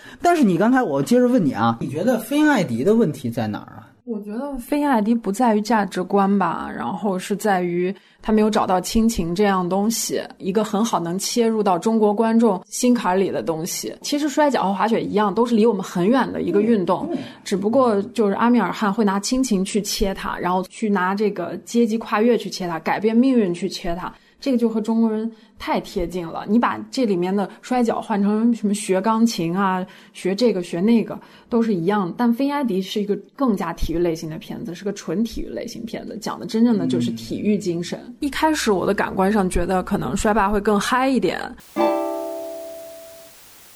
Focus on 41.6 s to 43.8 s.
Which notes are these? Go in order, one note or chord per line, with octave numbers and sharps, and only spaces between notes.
D4 E4 G4 A5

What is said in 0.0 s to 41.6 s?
但是你刚才我接着问你啊，你觉得菲恩艾迪的问题在哪儿啊？我觉得菲亚迪不在于价值观吧，然后是在于他没有找到亲情这样东西，一个很好能切入到中国观众心坎里的东西。其实摔跤和滑雪一样，都是离我们很远的一个运动，只不过就是阿米尔汗会拿亲情去切它，然后去拿这个阶级跨越去切它，改变命运去切它。这个就和中国人太贴近了。你把这里面的摔跤换成什么学钢琴啊，学这个学那个都是一样。但《菲埃迪》是一个更加体育类型的片子，是个纯体育类型片子，讲的真正的就是体育精神。一开始我的感官上觉得可能摔霸会更嗨一点，